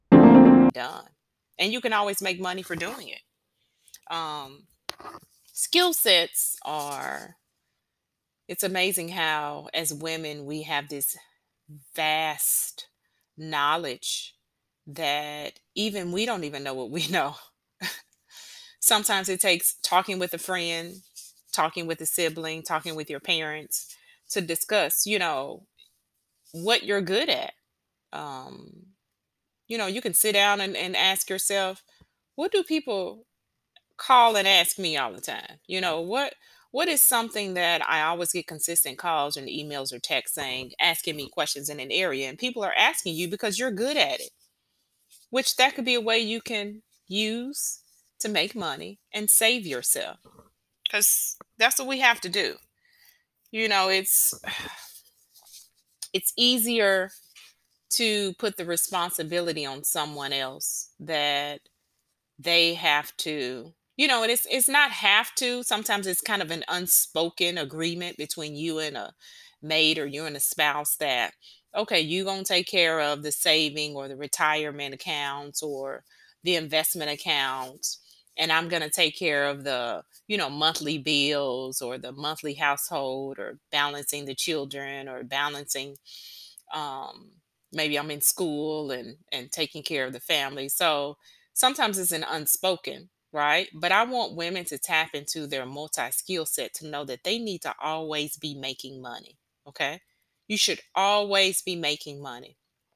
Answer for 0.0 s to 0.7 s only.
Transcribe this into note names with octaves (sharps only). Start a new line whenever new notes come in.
D2 D3 F3 C4
A#3
C4
C4